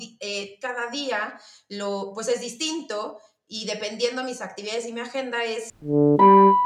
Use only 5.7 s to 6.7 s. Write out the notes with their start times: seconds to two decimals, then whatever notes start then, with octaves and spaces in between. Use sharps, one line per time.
5.84 D3
6.19 G3 B5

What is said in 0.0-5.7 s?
eh, cada día lo, pues es distinto y dependiendo mis actividades y mi agenda es